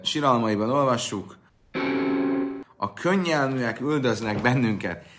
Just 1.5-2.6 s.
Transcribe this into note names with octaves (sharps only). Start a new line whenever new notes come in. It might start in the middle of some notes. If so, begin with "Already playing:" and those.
C4 C#4 F#4 G4 A4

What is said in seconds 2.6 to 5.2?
a könnyelműek üldöznek bennünket.